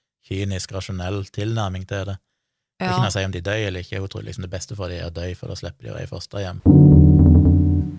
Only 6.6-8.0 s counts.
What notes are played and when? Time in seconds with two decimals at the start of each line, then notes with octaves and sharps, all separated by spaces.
6.65 F#2 D3 F#3 B3 D#4
6.92 E2
7.19 F2
7.26 E2
7.35 F2
7.45 F2